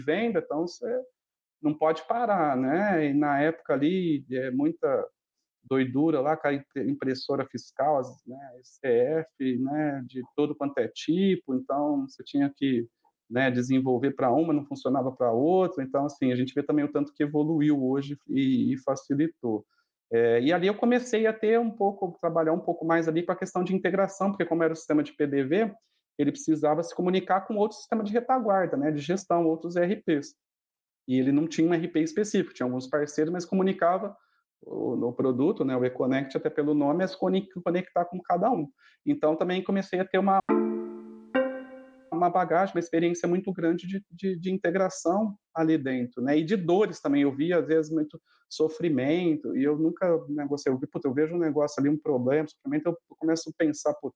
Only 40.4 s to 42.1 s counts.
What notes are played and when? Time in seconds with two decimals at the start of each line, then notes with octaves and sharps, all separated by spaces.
40.49 A3 D4 F4 A4
41.35 C4 C5